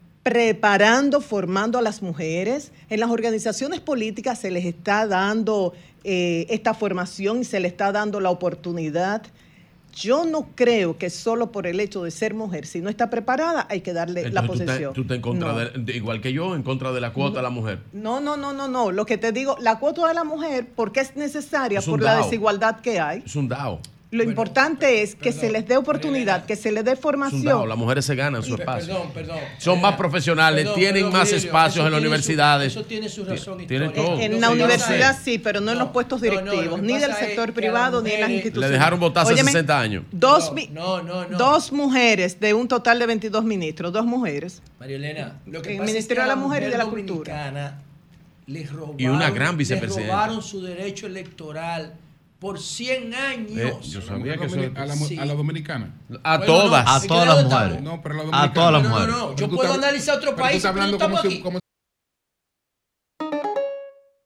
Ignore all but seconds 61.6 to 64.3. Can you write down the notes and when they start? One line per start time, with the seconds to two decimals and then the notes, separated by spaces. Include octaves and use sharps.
63.20 D#4
63.32 D4
63.44 G#4
63.56 C#5